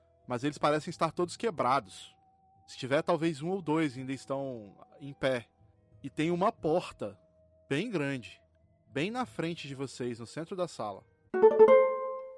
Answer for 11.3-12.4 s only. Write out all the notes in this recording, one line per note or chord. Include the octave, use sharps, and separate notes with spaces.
F#4
A4
D5
A4
C5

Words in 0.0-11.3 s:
mas eles parecem estar todos quebrados. Se tiver, talvez um ou dois ainda estão em pé. E tem uma porta bem grande, bem na frente de vocês, no centro da sala.